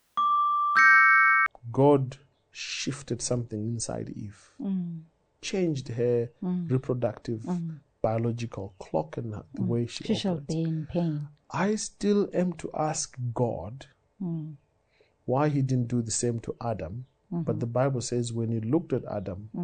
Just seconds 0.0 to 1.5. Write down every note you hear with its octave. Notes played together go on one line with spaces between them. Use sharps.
D6
E6 G6 A#6 C#7